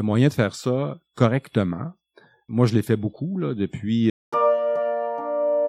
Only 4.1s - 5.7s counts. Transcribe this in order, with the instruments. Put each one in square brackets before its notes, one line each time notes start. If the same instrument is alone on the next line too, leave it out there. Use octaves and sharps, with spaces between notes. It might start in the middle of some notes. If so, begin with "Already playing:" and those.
[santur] A#3 A#4 D5
A#3
D4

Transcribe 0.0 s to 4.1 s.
a moyen de faire ça correctement. Moi, je l'ai fait beaucoup là, depuis